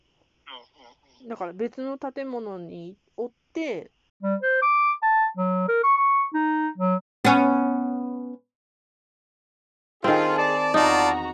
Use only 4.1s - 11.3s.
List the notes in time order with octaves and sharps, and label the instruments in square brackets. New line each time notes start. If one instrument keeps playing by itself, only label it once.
[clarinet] G3
C5
D6
A5
F#3
A#4
C#6
C#6
D#4
F#3
[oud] B3 C#4
[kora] D#3 C4 [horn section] F4 [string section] G#4 A4
[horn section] D5 A5
[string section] E2 F#4 A#5 [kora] D#4 [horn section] F4 D5 A5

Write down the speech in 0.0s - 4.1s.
うんうんうん。だから別の建物におって、